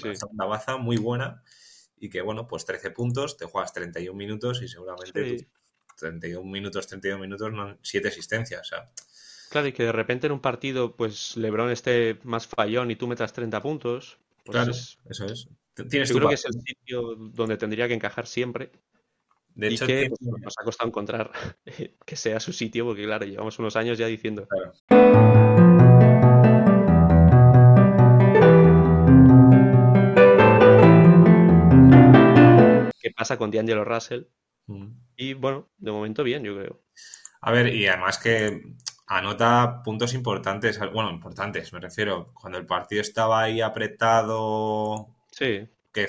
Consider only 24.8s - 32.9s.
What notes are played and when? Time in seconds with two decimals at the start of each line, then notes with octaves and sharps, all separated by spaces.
24.91 A3 B3 D4
25.14 A2
25.34 A2
25.57 F3
25.79 B2
26.01 A3
26.22 B2
26.44 A3
26.66 G3
26.88 E2
27.10 E2
27.32 B2
27.54 B2
27.76 G3
27.98 B2
28.20 G3
28.35 A4
28.41 E3 G4 B4
28.64 E2
28.85 E2
29.07 C3
29.29 B2
29.52 G3
29.73 B2
29.95 G3
30.17 G3 B4 D5
30.38 A2 A4 C5
30.60 A2 G4 B4
30.79 A4
30.82 E3 E4 G4
31.04 F3
31.26 A3
31.49 E2
31.71 C3
31.92 B2 D4 F4
32.14 A3 E4 G4
32.35 B2 D4 F4
32.58 A3 B3